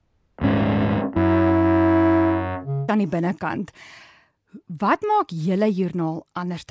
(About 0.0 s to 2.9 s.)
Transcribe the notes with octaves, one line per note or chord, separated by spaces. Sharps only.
D#1 G#2 C#4
F#2 E4
C#3